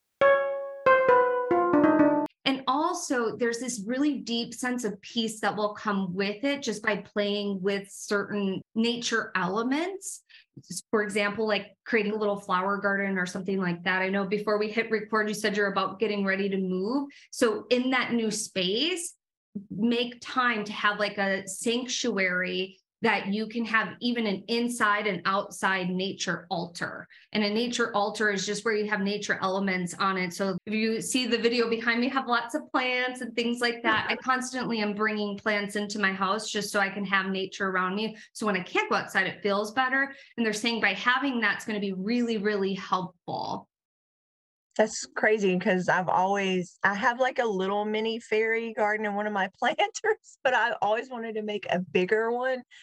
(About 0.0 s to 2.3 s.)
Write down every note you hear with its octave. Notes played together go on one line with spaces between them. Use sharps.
C#5
C5
B4
F4
D4
D#4
D4